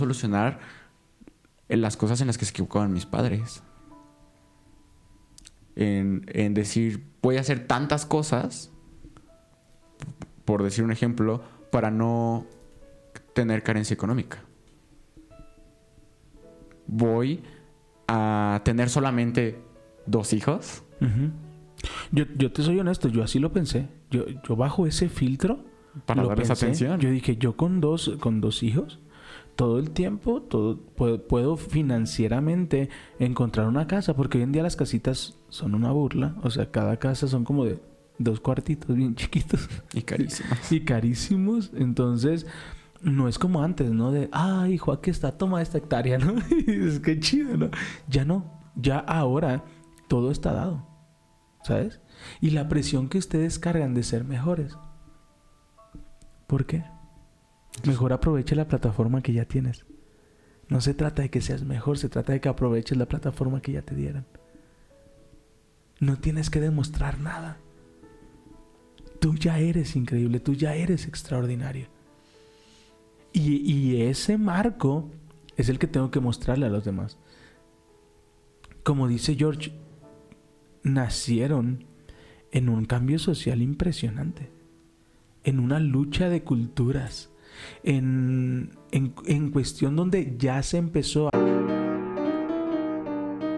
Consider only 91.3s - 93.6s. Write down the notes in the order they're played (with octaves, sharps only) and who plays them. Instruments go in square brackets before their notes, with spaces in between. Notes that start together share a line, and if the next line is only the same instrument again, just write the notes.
[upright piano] B2 G3 A#3 [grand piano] D4
[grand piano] D#4
D4
D#4
E4
E4
D#4
D4
D#4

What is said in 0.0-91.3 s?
solucionar las cosas en las que se equivocaban mis padres. En, en decir, voy a hacer tantas cosas, por decir un ejemplo, para no tener carencia económica. Voy a tener solamente dos hijos. Yo, yo te soy honesto, yo así lo pensé. Yo, yo bajo ese filtro. Para lo darles pensé. atención. Yo dije, yo con dos, con dos hijos, todo el tiempo, todo, puedo, puedo financieramente encontrar una casa, porque hoy en día las casitas son una burla. O sea, cada casa son como de dos cuartitos bien chiquitos. Y carísimas. y carísimos. Entonces, no es como antes, ¿no? De, ay, hijo, aquí está, toma esta hectárea, ¿no? Y dices, qué chido, ¿no? Ya no. Ya ahora todo está dado. ¿Sabes? Y la presión que ustedes cargan de ser mejores. ¿Por qué? Mejor aproveche la plataforma que ya tienes. No se trata de que seas mejor, se trata de que aproveches la plataforma que ya te dieron. No tienes que demostrar nada. Tú ya eres increíble, tú ya eres extraordinario. Y, ese marco es el que tengo que mostrarle a los demás. Como dice George, nacieron en un cambio social impresionante, en una lucha de culturas, en cuestión donde ya se empezó